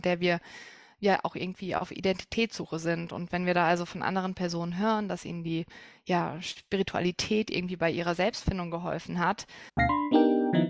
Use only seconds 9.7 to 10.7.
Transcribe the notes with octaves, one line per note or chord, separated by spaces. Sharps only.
D2 B2 D3 F5 A#6 C7
D4 B5 C6
B3 D4 D#4 G4 A#4 G5
D#3 F3 B3 D#4 E4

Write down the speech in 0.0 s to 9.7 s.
der wir ja auch irgendwie auf Identitätssuche sind. Und wenn wir da also von anderen Personen hören, dass ihnen die ja, Spiritualität irgendwie bei ihrer Selbstfindung geholfen hat,